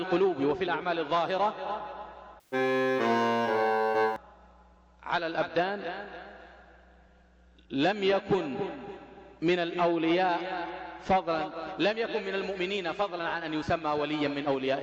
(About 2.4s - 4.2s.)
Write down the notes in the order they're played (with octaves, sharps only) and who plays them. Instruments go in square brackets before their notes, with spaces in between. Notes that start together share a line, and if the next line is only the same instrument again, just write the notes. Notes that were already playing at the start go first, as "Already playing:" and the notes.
[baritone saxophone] C3
A#2
A2
A2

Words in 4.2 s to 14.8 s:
على الأبدان لم يكن من الأولياء فضلا لم يكن من المؤمنين فضلا عن أن يسمى وليا من أولياء